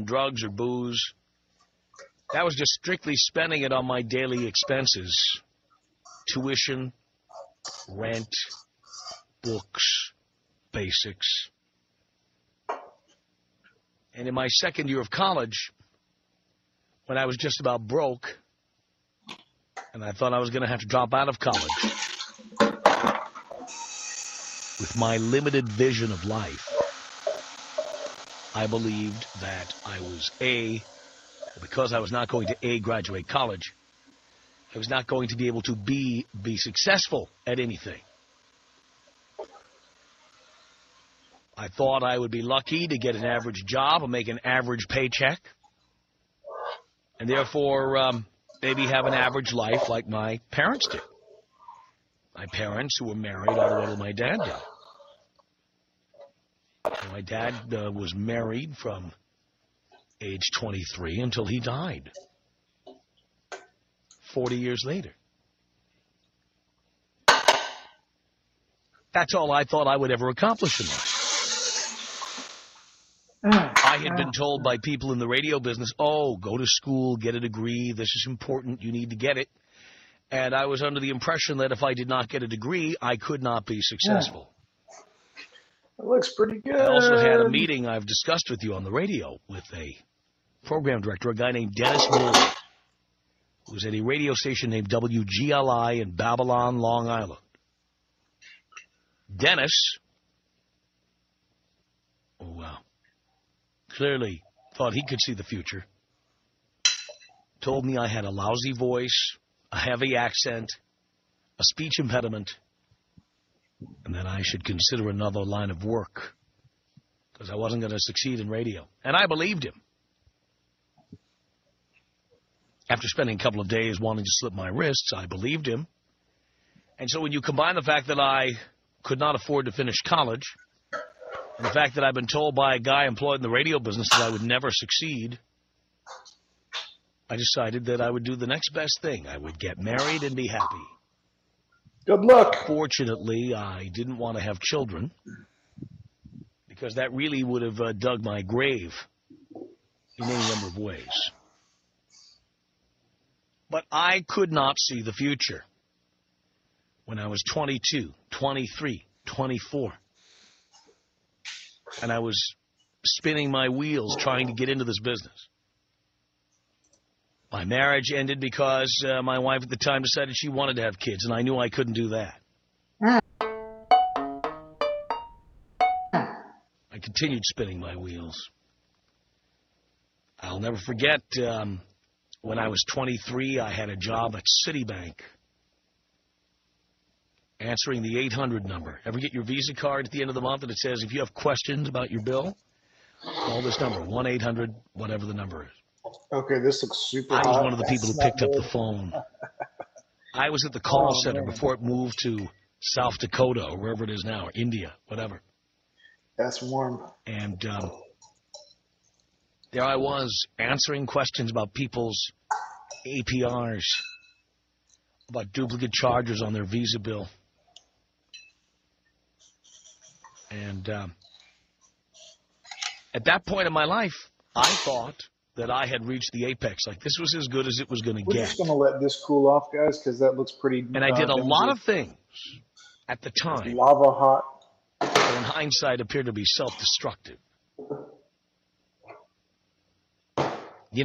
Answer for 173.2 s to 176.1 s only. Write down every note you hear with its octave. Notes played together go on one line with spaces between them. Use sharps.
A3
F#5
C#3
D#3
D5
A#5
F#5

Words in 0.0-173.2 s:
drugs or booze. That was just strictly spending it on my daily expenses. Tuition, rent, books, basics. And in my second year of college, when I was just about broke, and I thought I was going to have to drop out of college, with my limited vision of life, I believed that I was A, because I was not going to A, graduate college, I was not going to be able to B, be successful at anything. I thought I would be lucky to get an average job and make an average paycheck, and therefore um, maybe have an average life like my parents did. My parents, who were married all the way till my dad died. My dad uh, was married from age 23 until he died 40 years later. That's all I thought I would ever accomplish in life. Ah, I had been ah. told by people in the radio business, oh, go to school, get a degree, this is important, you need to get it. And I was under the impression that if I did not get a degree, I could not be successful. It looks pretty good. I also had a meeting I've discussed with you on the radio with a program director, a guy named Dennis Moore, who was at a radio station named WGLI in Babylon, Long Island. Dennis, oh, wow, clearly thought he could see the future, told me I had a lousy voice, a heavy accent, a speech impediment, and that I should consider another line of work because I wasn't going to succeed in radio. And I believed him. After spending a couple of days wanting to slip my wrists, I believed him. And so when you combine the fact that I could not afford to finish college the fact that I've been told by a guy employed in the radio business that I would never succeed, I decided that I would do the next best thing. I would get married and be happy. Good luck. Fortunately, I didn't want to have children because that really would have uh, dug my grave in any number of ways. But I could not see the future when I was 22, 23, 24. And I was spinning my wheels trying to get into this business. My marriage ended because uh, my wife at the time decided she wanted to have kids, and I knew I couldn't do that.